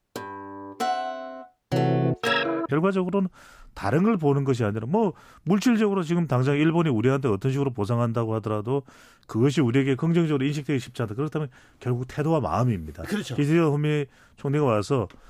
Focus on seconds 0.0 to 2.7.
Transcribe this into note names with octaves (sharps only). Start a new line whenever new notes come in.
G2
C4 E5 F#5
C3 E3 F#3 A3
C#3 E3 A#3 A#5 E6 G#6
E4